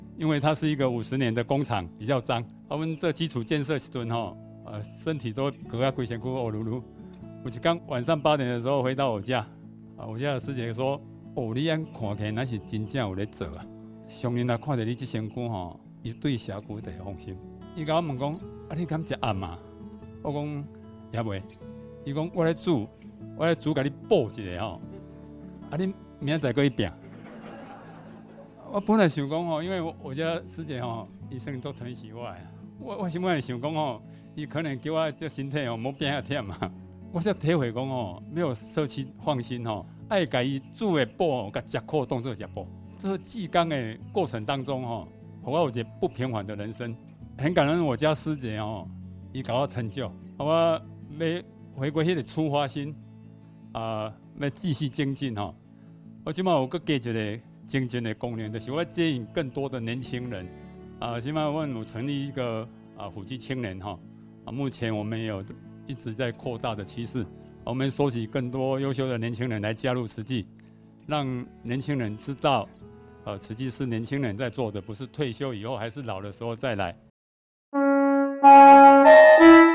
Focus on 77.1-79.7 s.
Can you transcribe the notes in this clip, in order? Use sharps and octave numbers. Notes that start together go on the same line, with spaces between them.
C#4
C#4 G#5
D#5 A5
E4